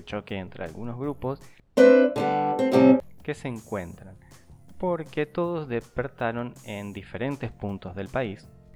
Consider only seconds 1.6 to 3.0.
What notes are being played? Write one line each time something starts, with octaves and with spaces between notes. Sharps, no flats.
C4 D4 B4 E5
D3 G3 B3
C4
F2 A2 C3 G3 C4 C#4